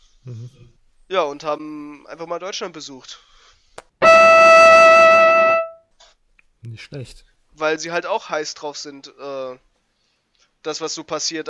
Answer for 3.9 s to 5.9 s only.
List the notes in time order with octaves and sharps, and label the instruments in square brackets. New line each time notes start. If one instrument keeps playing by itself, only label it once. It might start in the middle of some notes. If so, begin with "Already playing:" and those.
[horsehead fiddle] E5